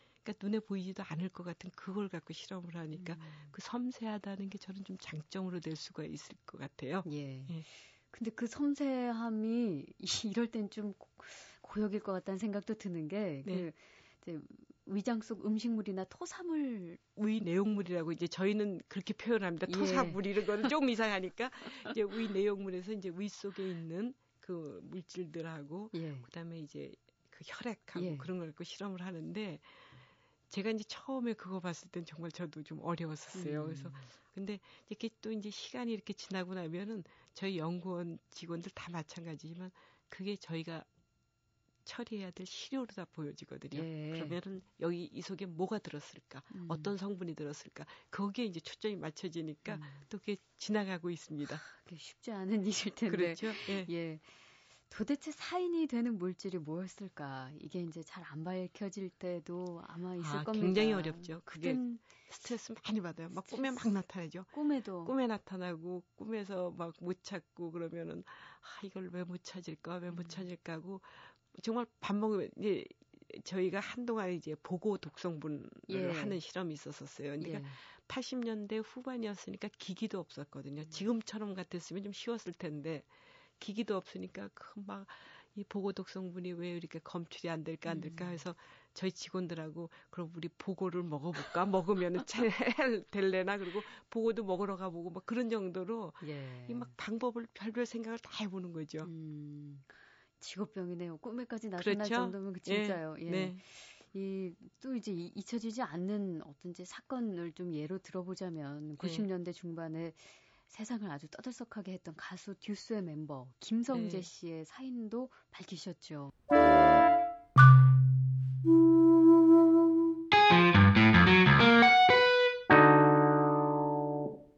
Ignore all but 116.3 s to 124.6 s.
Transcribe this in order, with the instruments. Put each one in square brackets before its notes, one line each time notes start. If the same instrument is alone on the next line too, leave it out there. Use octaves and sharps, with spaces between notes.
[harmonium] D#2 D5 [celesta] D4 A4 [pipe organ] E4 [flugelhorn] F5
[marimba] C3 D6 F#6
[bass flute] E4
[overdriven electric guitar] G#4
F3
G2
A2
F2
F#3
C#2
A#3
F#5
B4
[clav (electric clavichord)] D3 D#4 F#4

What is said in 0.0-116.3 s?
그러니까 눈에 보이지도 않을 것 같은 그걸 갖고 실험을 하니까 음. 그 섬세하다는 게 저는 좀 장점으로 될 수가 있을 것 같아요. 예. 예. 근데 그 섬세함이 이럴 땐 좀 고역일 것 같다는 생각도 드는 게 네. 그 이제 위장 속 음식물이나 토사물 위 내용물이라고 이제 저희는 그렇게 표현합니다. 예. 토사물 이런 거는 좀 이상하니까 이제 위 내용물에서 이제 위 속에 있는 그 물질들하고 예. 그다음에 이제 그 혈액하고 예. 그런 걸 갖고 실험을 하는데 제가 이제 처음에 그거 봤을 땐 정말 저도 좀 어려웠었어요. 음. 그래서 근데 이렇게 또 이제 시간이 이렇게 지나고 나면은 저희 연구원 직원들 다 마찬가지지만 그게 저희가 처리해야 될 시료로 다 보여지거든요. 예. 그러면은 여기 이 속에 뭐가 들었을까? 음. 어떤 성분이 들었을까? 거기에 이제 초점이 맞춰지니까 음. 또 그게 지나가고 있습니다. 하, 그게 쉽지 않은 일일 텐데. 그렇죠. 예. 예. 도대체 사인이 되는 물질이 뭐였을까? 이게 이제 잘 안 밝혀질 때도 아마 있을 아, 겁니다. 굉장히 어렵죠. 그게 스트레스 많이 받아요. 막 꿈에 막 나타나죠. 꿈에도. 꿈에 나타나고 꿈에서 막 못 찾고 그러면은 아 이걸 왜 못 찾을까? 왜 못 찾을까 하고 정말 밥 먹으면 이제 저희가 한동안 이제 보고 독성분을 예. 하는 실험이 있었었어요. 그러니까 예. 80년대 후반이었으니까 기기도 없었거든요. 지금처럼 같았으면 좀 쉬웠을 텐데 기기도 없으니까 그막이 보고 독성분이 왜 이렇게 검출이 안 될까 안 될까 음. 해서 저희 직원들하고 그럼 우리 보고를 먹어볼까 먹으면은 잘 될래나 그리고 보고도 먹으러 가보고 막 그런 정도로 예. 이막 방법을 별별 생각을 다 해보는 거죠. 음. 직업병이네요. 꿈에까지 나타날 그렇죠? 정도면 그 진짜요. 예. 예. 네. 이, 또 이제 잊혀지지 않는 어떤 제 사건을 좀 예로 들어보자면 90년대 네. 중반에 세상을 아주 떠들썩하게 했던 가수 듀스의 멤버 김성재 네. 씨의 사인도 밝히셨죠.